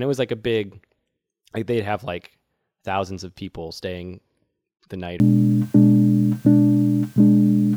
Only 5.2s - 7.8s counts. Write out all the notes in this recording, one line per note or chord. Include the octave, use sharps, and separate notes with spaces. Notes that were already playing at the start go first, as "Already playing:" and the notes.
Already playing: B2 G#3 D4
B2 G#3 D4
B2 G#3 D4
B2 G#3 D4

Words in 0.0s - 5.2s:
it was like a big. Like they'd have like thousands of people staying the night